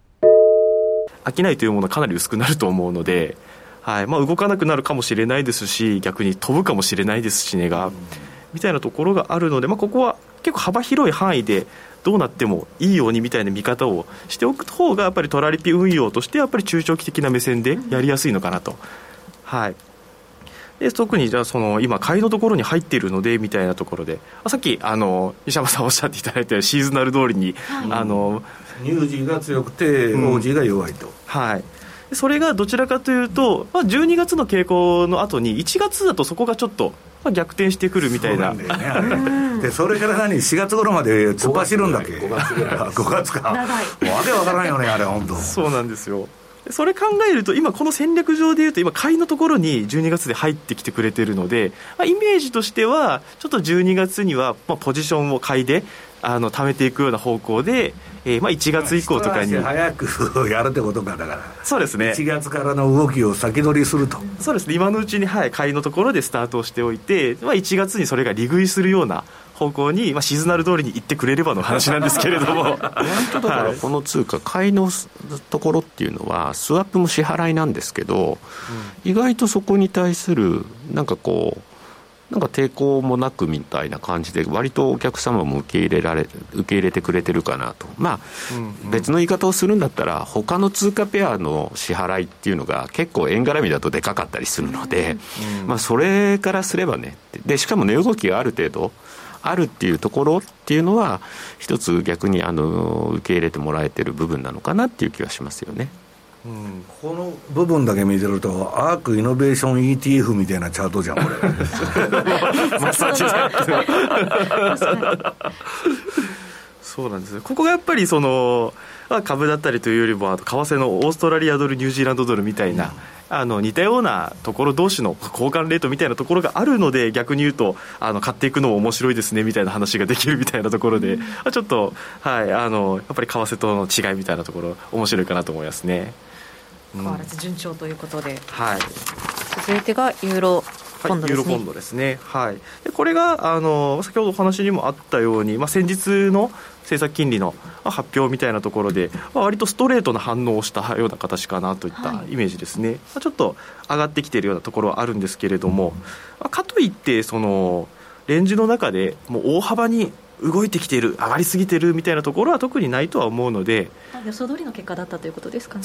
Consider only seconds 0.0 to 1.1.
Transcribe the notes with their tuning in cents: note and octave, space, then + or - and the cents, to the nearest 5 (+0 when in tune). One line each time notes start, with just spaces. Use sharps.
F#4 -30 A4 +0 D#5 +0